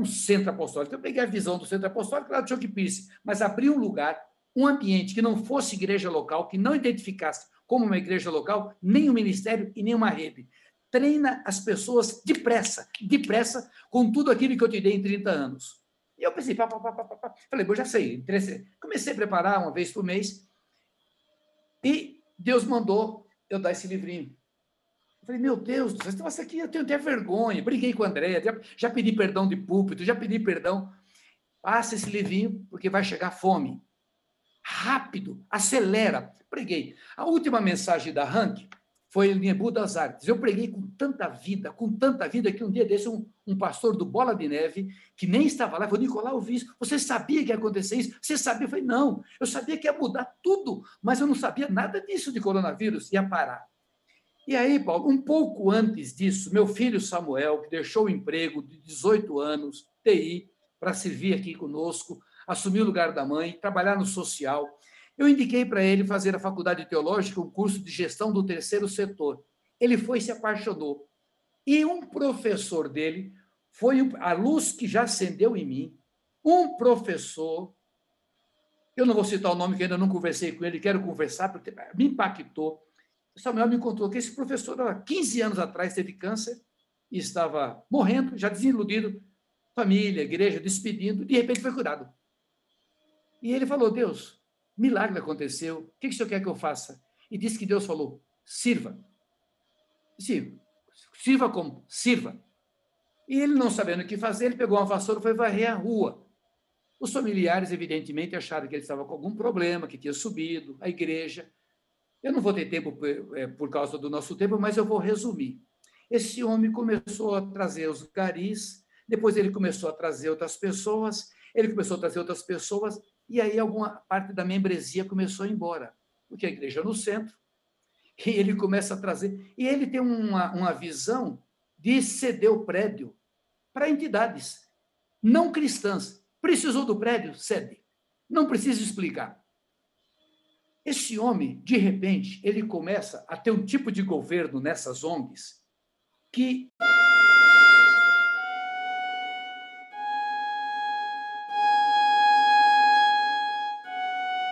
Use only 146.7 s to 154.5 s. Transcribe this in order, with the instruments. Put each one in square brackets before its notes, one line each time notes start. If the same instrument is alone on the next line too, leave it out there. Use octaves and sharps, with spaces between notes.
[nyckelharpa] F5
F#5
G#5
G#5
F#5